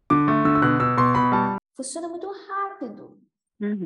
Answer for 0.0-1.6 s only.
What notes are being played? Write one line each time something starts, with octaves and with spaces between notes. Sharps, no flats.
D3 D6
A3
D3 E6
E6
B2 F#6
B2 E6
B2 C6
B2 B5
G3 A5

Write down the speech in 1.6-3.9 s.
funciona muito rápido, uhum.